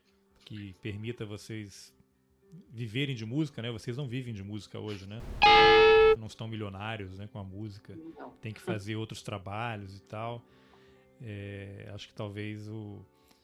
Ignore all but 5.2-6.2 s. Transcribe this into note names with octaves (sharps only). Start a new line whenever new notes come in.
A4 G#5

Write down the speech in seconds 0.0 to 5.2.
Que permita vocês viverem de música, né? Vocês não vivem de música hoje, né?